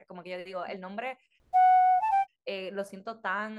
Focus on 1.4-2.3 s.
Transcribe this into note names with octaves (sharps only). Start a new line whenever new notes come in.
F#5
A5
G5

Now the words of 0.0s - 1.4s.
como que yo digo, el nombre